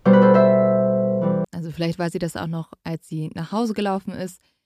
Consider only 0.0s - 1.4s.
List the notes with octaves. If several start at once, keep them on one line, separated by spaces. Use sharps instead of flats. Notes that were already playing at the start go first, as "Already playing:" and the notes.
B2 G3 B3 C5
B4
A4 C5
C5 E5
E3 G3 C4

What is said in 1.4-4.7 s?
Also vielleicht war sie das auch noch, als sie nach Hause gelaufen ist,